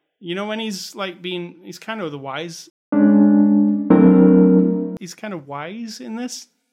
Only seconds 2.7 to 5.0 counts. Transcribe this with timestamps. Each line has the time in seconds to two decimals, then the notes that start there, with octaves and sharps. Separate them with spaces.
2.92 G#3 C#4 D4
3.90 F#3 A3 C4 D4 E4 A#4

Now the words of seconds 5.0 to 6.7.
He's kind of wise in this.